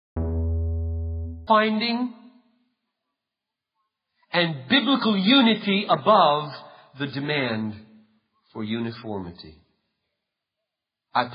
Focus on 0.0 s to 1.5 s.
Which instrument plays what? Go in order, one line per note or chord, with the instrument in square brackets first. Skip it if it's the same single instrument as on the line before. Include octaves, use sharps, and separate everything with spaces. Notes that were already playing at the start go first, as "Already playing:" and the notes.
[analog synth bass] E2